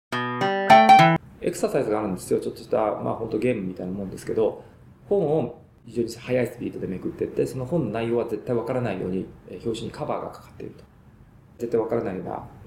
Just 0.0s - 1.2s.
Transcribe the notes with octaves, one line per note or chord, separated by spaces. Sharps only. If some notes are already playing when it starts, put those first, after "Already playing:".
B2
G3
A3 G5
G5
E3